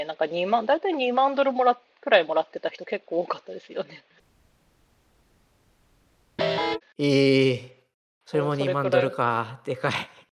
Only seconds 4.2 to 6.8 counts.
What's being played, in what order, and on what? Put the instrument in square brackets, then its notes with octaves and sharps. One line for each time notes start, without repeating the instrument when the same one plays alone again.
[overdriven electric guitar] E3 G4 [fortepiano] C#5 D#5 E5
[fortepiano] E4 A#4 [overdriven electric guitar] A4 G#5